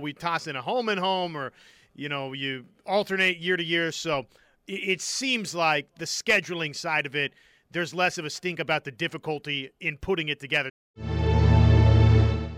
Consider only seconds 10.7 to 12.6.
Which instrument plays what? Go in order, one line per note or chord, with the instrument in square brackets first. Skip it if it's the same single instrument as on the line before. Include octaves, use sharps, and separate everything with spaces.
[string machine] D#2 A2 A4